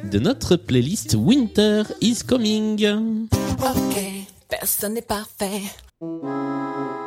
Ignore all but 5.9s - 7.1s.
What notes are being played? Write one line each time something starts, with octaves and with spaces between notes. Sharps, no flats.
E3
C#3 C4 E4 G#4
C#3
C3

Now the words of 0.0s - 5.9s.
de notre playlist Winter is Coming. Ok, personne n'est parfait.